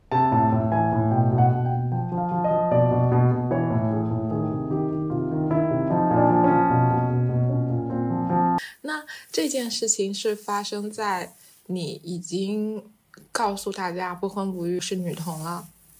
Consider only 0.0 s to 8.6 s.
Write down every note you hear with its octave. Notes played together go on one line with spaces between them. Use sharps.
C3 A5
A2 A5
A2
E3 G#5
A2
B2 G5
B2
F#5
B2
G5
B2
F3 G5
F3
F5
F3
D#5
F3
B2 D5
B2
B2
B2
E3 C#5
A2
E3 G#4
A2
D#3 G#4
C3
D#3 G4
D#3
C3 F4
D#3
D#3 E4
C3
F3 D#4
A#2
D4
F3
C#4
F3
B2
B2
B2
B2
A#2 C#4
A#2
A#2 C4
F3
F3 C4